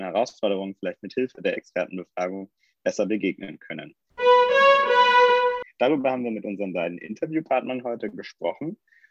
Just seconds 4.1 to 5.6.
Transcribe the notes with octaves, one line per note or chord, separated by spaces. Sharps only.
B4
C#5
B4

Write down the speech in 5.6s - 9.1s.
Darüber haben wir mit unseren beiden Interviewpartnern heute gesprochen.